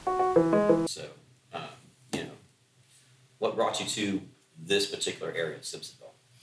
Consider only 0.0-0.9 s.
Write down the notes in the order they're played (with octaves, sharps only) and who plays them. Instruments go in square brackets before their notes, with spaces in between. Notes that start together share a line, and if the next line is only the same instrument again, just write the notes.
[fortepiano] F#4
F#4
E3
G#3
E3